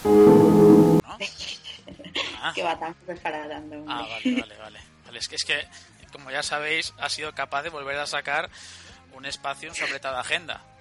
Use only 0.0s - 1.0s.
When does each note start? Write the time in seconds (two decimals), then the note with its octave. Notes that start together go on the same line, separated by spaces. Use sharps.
0.05 G#2 G#4
0.27 E3 A4
0.48 G#2 G#4
0.70 E3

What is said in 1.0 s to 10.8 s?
¿no? Ah. Que va tan preparando. Ah, vale, vale, vale, vale. Es que es que, como ya sabéis, ha sido capaz de volver a sacar un espacio en su apretada agenda.